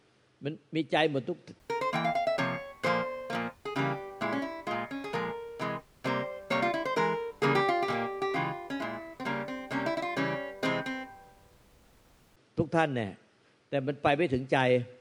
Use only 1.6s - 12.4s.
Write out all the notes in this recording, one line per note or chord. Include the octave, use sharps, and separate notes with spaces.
A#4
C5
E3 A#3 G5
F5
F5
E5
C3 F3 A#3 C#5
A#2 F3 A#3 C5
A#2 F3 A#3
G#4
C#3 E3 G3 A#3 G4
A#2 G#3 E4
C#4
E4
A#2 G#3 F4
C#4
G#4
A#2 F3 G#3 A#4
C3 E3 G#3
C3 G3 A#3 C5
C3 G3 A#3 C#5
F4
E4
C5
E3 G#3 A#4
C#3 E3 G3 A#3 G#4
G4
F4
G4
A#2 G3 A#3
G4
C#3 E3 G#3 F4
C#4
A#2 G#3 E4
C4
C#3 G3 A#3 C#4
C4
C3 G3 A#3 C#4
E4
E4
F4
C#3 E3 G3 C#4
C3 E3 G#3 C4
C4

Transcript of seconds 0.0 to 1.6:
มันมีใจหมดทุก